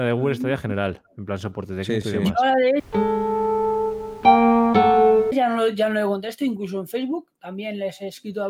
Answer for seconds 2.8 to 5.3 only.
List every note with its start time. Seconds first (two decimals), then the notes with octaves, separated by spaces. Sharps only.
2.94 G#3 A4
4.25 A#3 G5
4.74 A3 A4 F#5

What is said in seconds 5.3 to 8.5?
ya no, ya no le contesto, incluso en Facebook también les he escrito